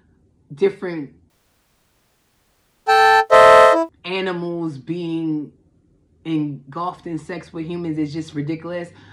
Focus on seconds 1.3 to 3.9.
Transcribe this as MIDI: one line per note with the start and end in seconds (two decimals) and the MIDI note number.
2.88 3.20 69
2.88 3.20 79
2.88 3.20 81
3.31 3.73 69
3.31 3.73 72
3.31 3.73 75
3.31 3.73 76
3.73 3.82 64